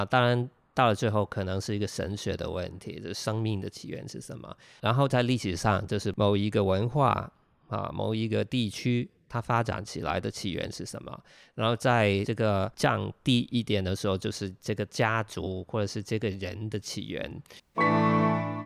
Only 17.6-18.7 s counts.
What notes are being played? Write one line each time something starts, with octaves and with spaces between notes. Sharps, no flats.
A2 E3 A3 D4 C#6 B6